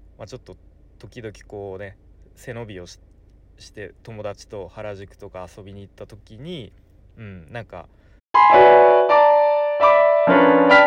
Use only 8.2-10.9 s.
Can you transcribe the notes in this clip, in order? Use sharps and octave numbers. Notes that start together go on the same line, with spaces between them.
G#5 B5 C6
F#4 B4 C#5 D5 E5 G#5
D5 A5 A#5 D6
D5 E5 B5 D6
F3 C#4 D4 A#4 B4 C#5
D5 G5 A5 B5 F6 B6